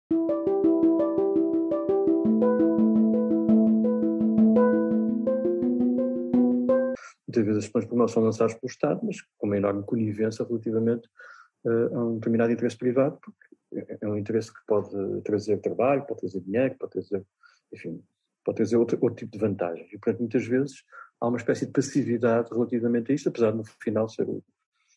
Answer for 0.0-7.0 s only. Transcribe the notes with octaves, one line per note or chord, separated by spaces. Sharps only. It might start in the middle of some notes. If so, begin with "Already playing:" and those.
E4
D5
G4
E4
E4
D5
G4
E4
E4
D5
G4
E4
A3
B4
E4
A3
A3
B4
E4
A3
A3
B4
E4
A3
A3
B4
E4
A3
B3
C5
F4
B3
B3
C5
F4
B3
B3
C5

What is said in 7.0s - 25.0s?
muitas vezes estes planos por menor são lançados pelo Estado, mas com uma enorme conivência relativamente uh, a um determinado interesse privado, porque é, é um interesse que pode trazer trabalho, pode trazer dinheiro, pode trazer, enfim, pode trazer outro, outro tipo de vantagens. E, portanto, muitas vezes há uma espécie de passividade relativamente a isto, apesar de no final ser o,